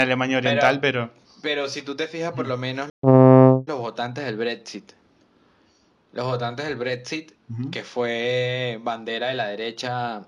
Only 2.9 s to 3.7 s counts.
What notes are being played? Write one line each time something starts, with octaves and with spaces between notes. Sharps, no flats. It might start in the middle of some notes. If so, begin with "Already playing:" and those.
C3